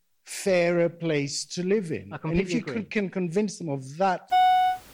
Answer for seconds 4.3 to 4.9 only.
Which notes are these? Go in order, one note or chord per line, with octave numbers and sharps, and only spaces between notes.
F#5